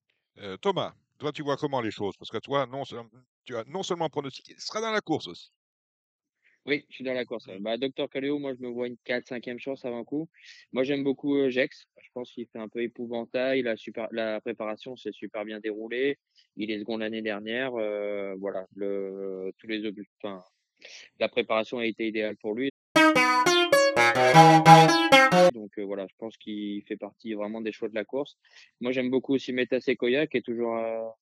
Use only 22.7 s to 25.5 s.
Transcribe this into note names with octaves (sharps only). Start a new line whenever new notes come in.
D#4
B3
F4
C#5
A#2
B2
D#3
D#3
E4
C4
F3